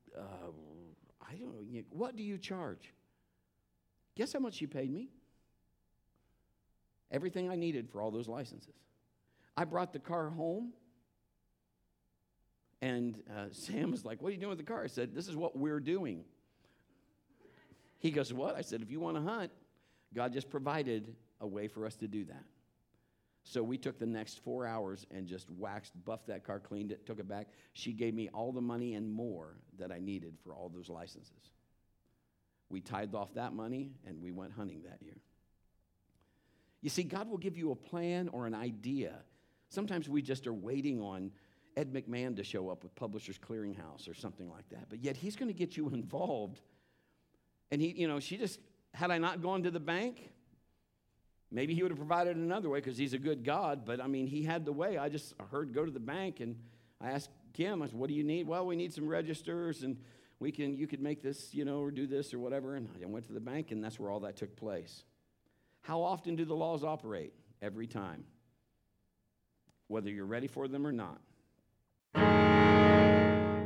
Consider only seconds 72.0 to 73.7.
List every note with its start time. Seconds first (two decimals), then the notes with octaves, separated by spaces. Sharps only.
72.14 F#2 A2 D#3 G#3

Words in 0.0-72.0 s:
uh, I don't know. What do you charge? Guess how much you paid me? Everything I needed for all those licenses. I brought the car home, and uh, Sam was like, What are you doing with the car? I said, This is what we're doing. He goes, What? I said, If you want to hunt, God just provided a way for us to do that. So we took the next four hours and just waxed, buffed that car, cleaned it, took it back. She gave me all the money and more that I needed for all those licenses. We tithed off that money and we went hunting that year. You see, God will give you a plan or an idea. Sometimes we just are waiting on Ed McMahon to show up with Publishers Clearinghouse or something like that. But yet he's going to get you involved and he, you know, she just, had I not gone to the bank, maybe he would have provided another way because he's a good God. But I mean, he had the way. I just heard go to the bank and I asked Kim, I said, what do you need? Well, we need some registers and we can, you could make this, you know, or do this or whatever. And I went to the bank and that's where all that took place. How often do the laws operate? Every time, whether you're ready for them or not.